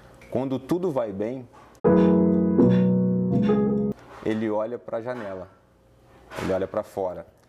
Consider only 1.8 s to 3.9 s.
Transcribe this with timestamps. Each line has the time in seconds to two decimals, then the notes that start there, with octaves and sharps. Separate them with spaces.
1.84 F#2 E3 A3 G#4 B4
2.58 B2 F#3 B3
3.31 C#2 C#3 G#3 B3
3.49 G#4
3.67 G#4